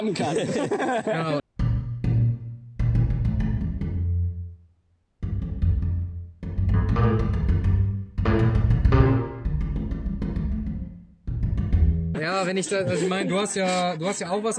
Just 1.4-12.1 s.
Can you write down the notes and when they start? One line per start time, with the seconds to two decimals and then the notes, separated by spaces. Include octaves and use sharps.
1.59 A#2
2.04 A#2
2.79 A#2
2.95 A#2
3.10 A#2
3.25 A2
3.40 A2
3.61 E2
3.81 F2
5.23 G2
5.42 F2
5.62 F2
5.82 F2
6.43 F2
6.58 G2
6.69 G2
6.73 F2
6.89 A2
6.96 A#2
7.03 A2
7.19 G2
7.33 E2
7.48 F2
7.64 G2
8.18 G2
8.25 A2
8.39 A#2
8.55 A#2
8.70 A2
8.85 A#2
8.92 C3
9.00 A#2
9.45 D3
9.61 D3
9.76 A3
9.91 A3
10.06 G3
10.22 A#3
10.36 A3
10.52 A3
10.66 F3
11.27 A#2
11.43 A2
11.57 G2
11.72 E2